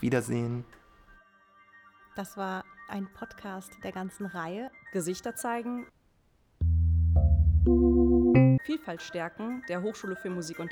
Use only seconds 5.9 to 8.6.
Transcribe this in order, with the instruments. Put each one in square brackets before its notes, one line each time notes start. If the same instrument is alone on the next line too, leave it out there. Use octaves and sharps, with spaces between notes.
[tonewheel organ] E2
[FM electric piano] C#2
[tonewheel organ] B3 F4
[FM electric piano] C3 C4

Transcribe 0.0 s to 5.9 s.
Wiedersehen. Das war ein Podcast der ganzen Reihe. Gesichter zeigen,